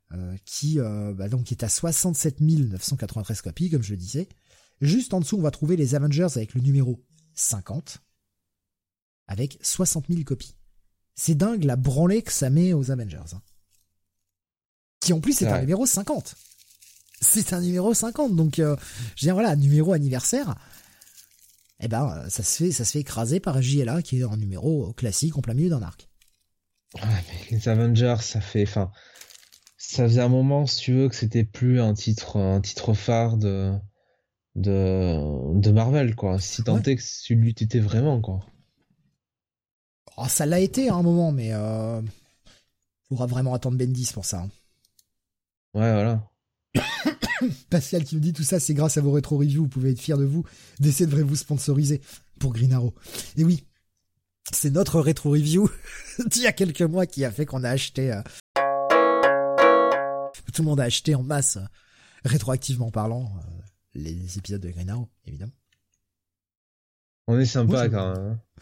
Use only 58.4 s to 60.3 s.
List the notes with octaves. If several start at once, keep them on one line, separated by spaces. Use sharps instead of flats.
C#3
E3 A#3 C#4
C#3
E3 A#3 C#4
C#3